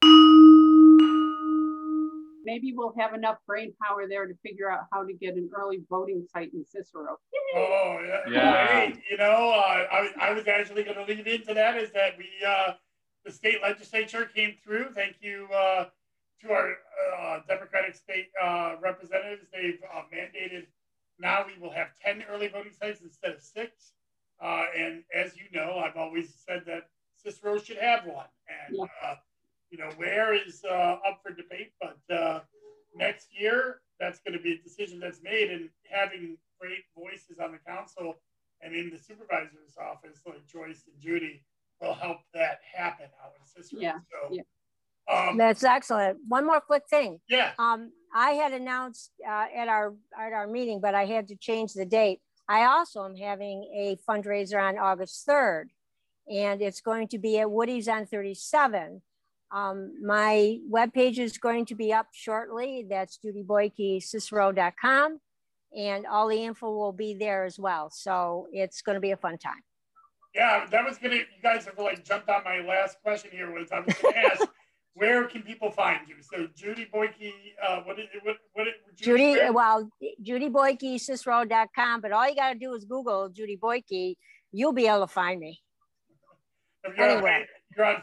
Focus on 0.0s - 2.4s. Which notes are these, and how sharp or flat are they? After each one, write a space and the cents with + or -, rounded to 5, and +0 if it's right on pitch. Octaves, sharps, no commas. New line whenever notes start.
D#4 +10
D#4 -5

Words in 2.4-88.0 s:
maybe we'll have enough brain power there to figure out how to get an early voting site in Cicero. Oh yeah, Yeah. Hey, you know, uh, I, I was actually going to lead into that. Is that we uh, the state legislature came through. Thank you uh, to our uh, Democratic state uh, representatives. They've uh, mandated now we will have ten early voting sites instead of six. Uh, and as you know, I've always said that Cicero should have one. And Yeah. uh, you know, where is uh, up for debate, but uh, next year that's going to be a decision that's made, and having great voices on the council and in the supervisor's office like Joyce and Judy will help that happen out in Cicero. Yeah, So, yeah. Um, That's excellent. One more quick thing. yeah. Um, I had announced uh, at our at our meeting, but I had to change the date. I also am having a fundraiser on August 3rd, and it's going to be at Woody's on 37. Um, my webpage is going to be up shortly. That's judyboykecicero.com, and all the info will be there as well. So it's going to be a fun time. Yeah, that was gonna. You guys have like jumped on my last question here. Was I was gonna ask, where can people find you? So Judy Boyke, uh, what is it? What what? it- Judy, where- well, judyboykecicero.com, but all you got to do is Google Judy Boyke. You'll be able to find me. if you're, on, anywhere. Fa- you're on